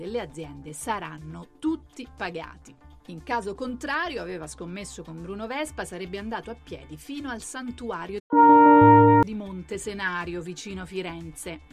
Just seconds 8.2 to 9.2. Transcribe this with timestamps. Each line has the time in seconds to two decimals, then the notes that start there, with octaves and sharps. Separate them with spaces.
8.33 D4 A#4
8.49 D4
8.66 D4
8.81 A2